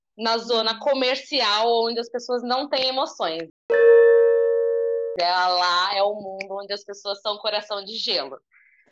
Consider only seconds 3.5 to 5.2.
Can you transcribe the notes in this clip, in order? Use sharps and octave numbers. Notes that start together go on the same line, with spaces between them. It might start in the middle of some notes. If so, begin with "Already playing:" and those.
A#4 C#5 A6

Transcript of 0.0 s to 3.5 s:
na zona comercial, onde as pessoas não têm emoções.